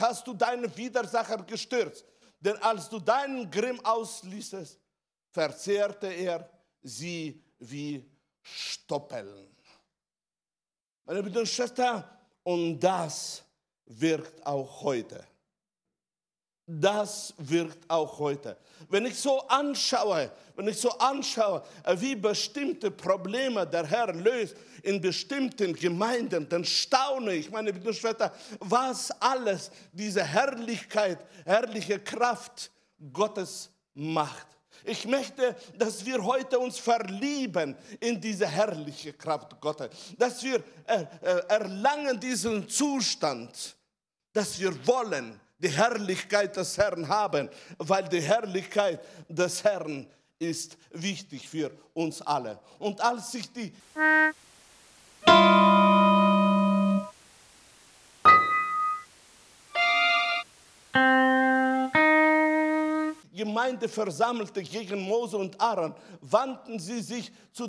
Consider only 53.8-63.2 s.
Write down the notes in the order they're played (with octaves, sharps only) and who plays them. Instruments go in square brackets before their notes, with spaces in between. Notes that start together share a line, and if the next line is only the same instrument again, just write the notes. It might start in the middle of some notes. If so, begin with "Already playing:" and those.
[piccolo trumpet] D#4
[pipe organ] G3 [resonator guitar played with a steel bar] E4 [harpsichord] F4 [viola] D#5
[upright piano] D#6 B6
[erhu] F5 [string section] D6 D#6 F6
[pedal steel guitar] C4
D#4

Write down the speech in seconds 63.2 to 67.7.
Gemeinde versammelte gegen Mose und Aaron, wandten sie sich zu